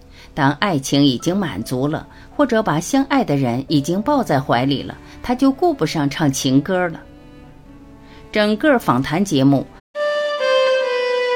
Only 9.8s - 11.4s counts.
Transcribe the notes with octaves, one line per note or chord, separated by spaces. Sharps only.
D5
C5
B4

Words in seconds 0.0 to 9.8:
当爱情已经满足了，或者把相爱的人已经抱在怀里了，他就顾不上唱情歌了。”整个访谈节目。